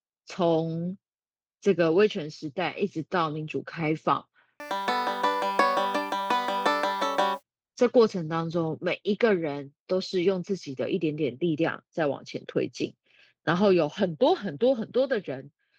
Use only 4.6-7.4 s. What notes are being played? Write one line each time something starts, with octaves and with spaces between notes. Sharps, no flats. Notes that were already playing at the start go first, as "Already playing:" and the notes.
Already playing: D4
G3
B3 A4
G3
D4 B4
G3
B3 C#5
G3
D4 D5
G3
B3 B4
G3
D4 A4
G3
C#4 A4
G3 F#4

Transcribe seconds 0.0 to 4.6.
从这个威权时代一直到民主开放。